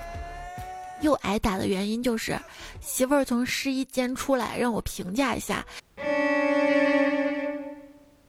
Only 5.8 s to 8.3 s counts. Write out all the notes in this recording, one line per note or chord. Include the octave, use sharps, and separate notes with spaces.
C#4 D4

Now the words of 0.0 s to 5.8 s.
又挨打的原因就是，媳妇儿从试衣间出来让我评价一下。